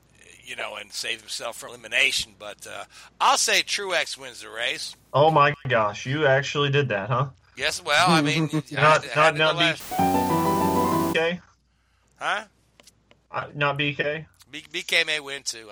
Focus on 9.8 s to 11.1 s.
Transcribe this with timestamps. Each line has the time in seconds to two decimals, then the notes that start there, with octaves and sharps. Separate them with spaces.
9.91 F#5
9.99 F#2 G5
10.14 B3 A5
10.30 E3 B5
10.45 G3 B5
10.61 F#2 A5
10.76 B3 B5
10.85 C6
10.92 E3 B5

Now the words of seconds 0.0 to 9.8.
you know, and save himself from elimination. But uh, I'll say Truex wins the race. Oh my gosh, you actually did that, huh? Yes, well, I mean, not had to- had not to not go last.